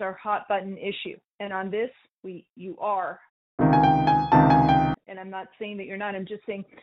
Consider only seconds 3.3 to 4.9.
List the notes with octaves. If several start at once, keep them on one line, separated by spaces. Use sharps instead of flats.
C#2 C3 D#3
G#5
G5
G#5
C#2 C3 D#3 A5
G#5
G5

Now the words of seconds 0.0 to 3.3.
our hot button issue. And on this, we you are.